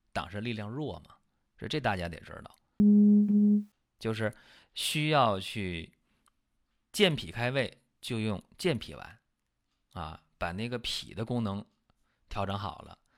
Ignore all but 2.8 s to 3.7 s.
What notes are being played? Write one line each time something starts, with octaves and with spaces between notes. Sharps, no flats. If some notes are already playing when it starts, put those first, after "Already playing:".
Already playing: G#3
G#3